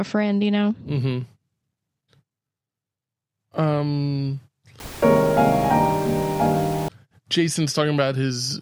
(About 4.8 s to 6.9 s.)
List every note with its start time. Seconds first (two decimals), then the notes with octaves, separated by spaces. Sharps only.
5.02 C2 C3 D#3 G#3 A#4 C#5
5.37 C2 C3 D#3 G#3 F5 G#5
5.64 G#5
5.70 G2 D#3 G3 G5 A#5
6.05 G2 D#3 G3
6.40 G2 D#3 G3 F5 G#5